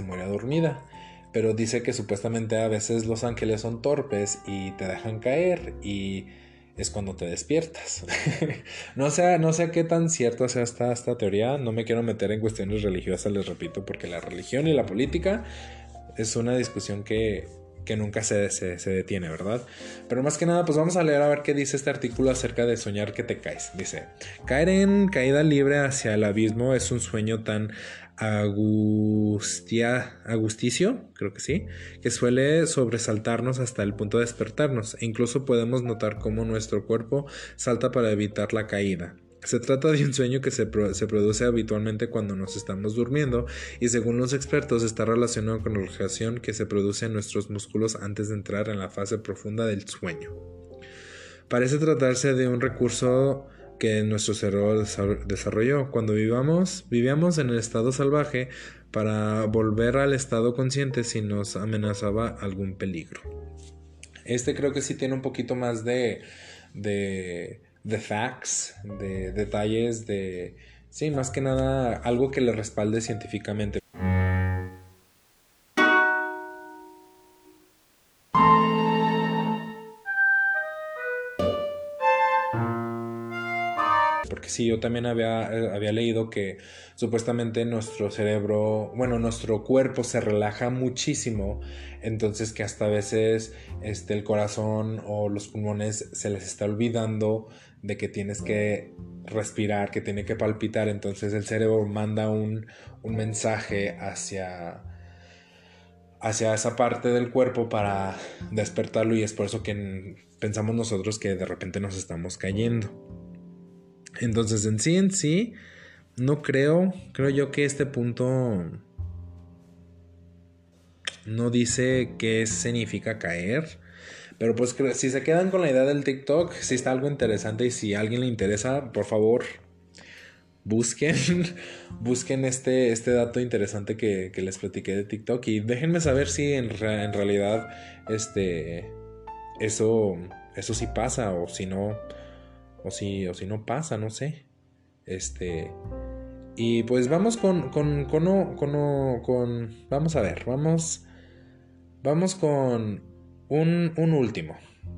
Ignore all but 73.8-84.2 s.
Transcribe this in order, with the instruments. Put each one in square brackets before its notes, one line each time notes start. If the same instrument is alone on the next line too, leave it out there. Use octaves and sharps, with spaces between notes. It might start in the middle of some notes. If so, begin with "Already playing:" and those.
[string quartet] F#2
[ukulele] D#4 F#4
[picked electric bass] E3 A3 C4 [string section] A4 A#5 [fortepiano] C6
[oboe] G5
D#5
B4
[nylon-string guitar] D5
[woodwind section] C5 [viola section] A5
[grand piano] A#2
[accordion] F5
[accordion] D#4 D5 [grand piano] C6 D6 D#6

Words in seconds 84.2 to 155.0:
porque sí, yo también había, eh, había, leído que supuestamente nuestro cerebro, bueno, nuestro cuerpo se relaja muchísimo, entonces que hasta a veces este, el corazón o los pulmones se les está olvidando de que tienes que respirar, que tiene que palpitar, entonces el cerebro manda un, un mensaje hacia hacia esa parte del cuerpo para despertarlo y es por eso que pensamos nosotros que de repente nos estamos cayendo. Entonces en sí en sí no creo, creo yo que este punto no dice qué significa caer. Pero pues si se quedan con la idea del TikTok, si está algo interesante y si a alguien le interesa, por favor, busquen, busquen este, este dato interesante que, les platiqué de TikTok y déjenme saber si en, en, realidad este, eso, eso sí pasa o si no, o si, o si no pasa, no sé. Este, y pues vamos con, con, con, con, con, vamos a ver, vamos, vamos con un, un último.